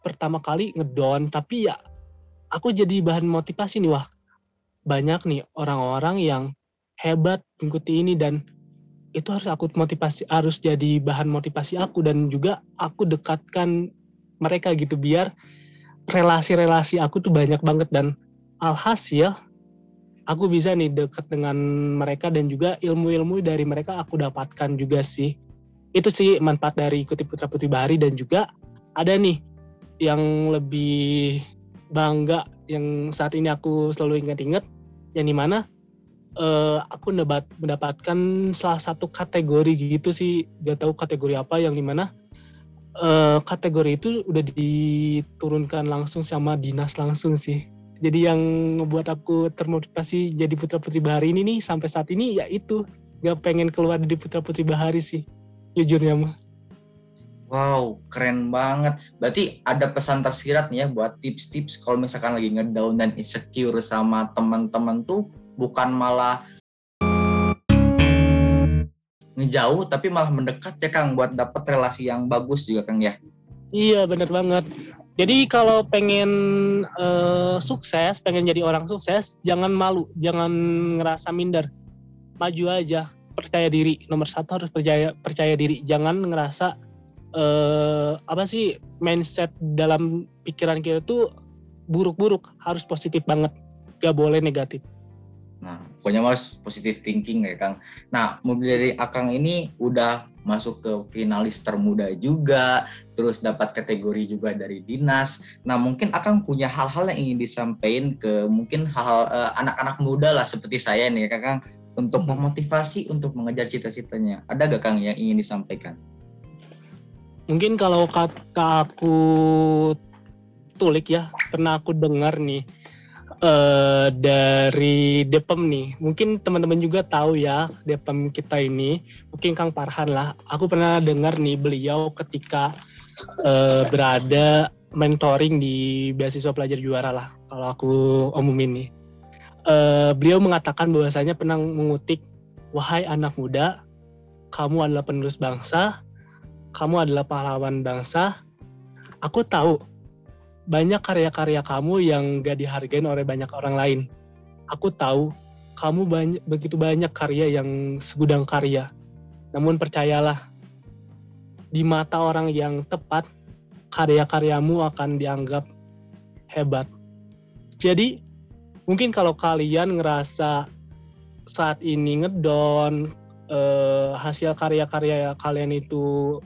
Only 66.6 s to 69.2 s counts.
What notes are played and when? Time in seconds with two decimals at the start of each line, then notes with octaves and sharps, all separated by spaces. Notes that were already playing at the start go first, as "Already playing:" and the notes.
67.01 F2 G#3 D6
67.69 C#2 G#2 C#4
67.98 D#2 D3 D#3